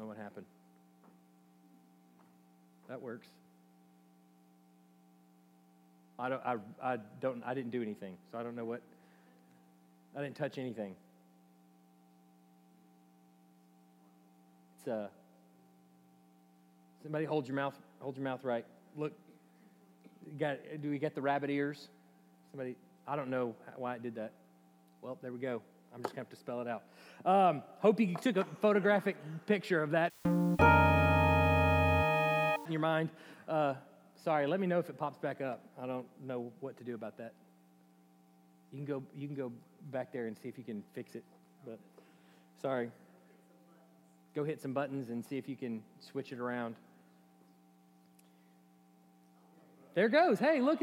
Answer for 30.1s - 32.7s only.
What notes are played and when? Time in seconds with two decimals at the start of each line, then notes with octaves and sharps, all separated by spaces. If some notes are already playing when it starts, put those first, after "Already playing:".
30.25 F3 D4
30.59 F2 D#3 A3 C#4 D4 A#4 D#5 G#5